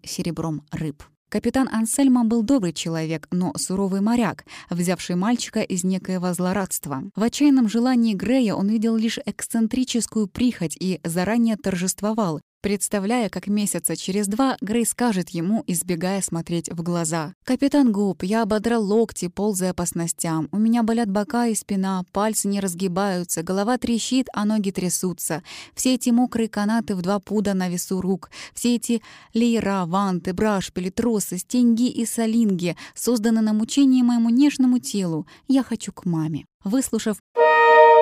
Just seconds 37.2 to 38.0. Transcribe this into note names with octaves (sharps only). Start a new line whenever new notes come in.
A#4 D#5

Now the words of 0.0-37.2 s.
серебром рыб. Капитан Ансельма был добрый человек, но суровый моряк, взявший мальчика из некоего злорадства. В отчаянном желании Грея он видел лишь эксцентрическую прихоть и заранее торжествовал, представляя, как месяца через два Грей скажет ему, избегая смотреть в глаза. «Капитан Губ, я ободрал локти, ползая по снастям. У меня болят бока и спина, пальцы не разгибаются, голова трещит, а ноги трясутся. Все эти мокрые канаты в два пуда на весу рук, все эти леера, ванты, брашпили, тросы, стеньги и солинги созданы на мучение моему нежному телу. Я хочу к маме». Выслушав